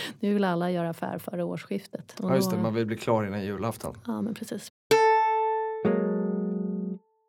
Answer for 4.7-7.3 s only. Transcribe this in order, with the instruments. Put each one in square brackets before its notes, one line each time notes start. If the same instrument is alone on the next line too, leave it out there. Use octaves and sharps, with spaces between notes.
[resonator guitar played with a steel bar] A4
[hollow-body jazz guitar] F#3 G#3 A#3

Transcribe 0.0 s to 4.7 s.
vill alla göra affär före årsskiftet. Och ja just det, man vill bli klar innan julafton. Ja men precis.